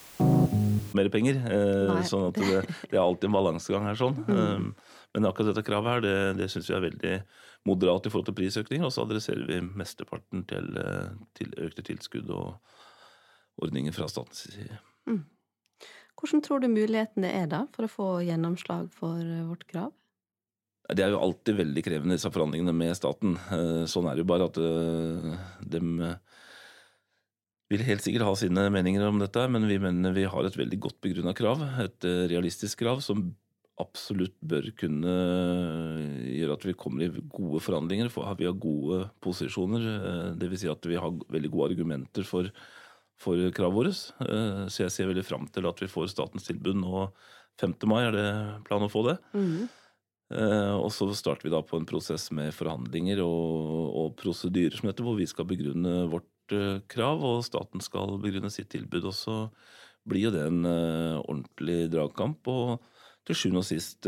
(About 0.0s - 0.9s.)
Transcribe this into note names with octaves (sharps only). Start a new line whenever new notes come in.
C3 D#3 F#3
G#2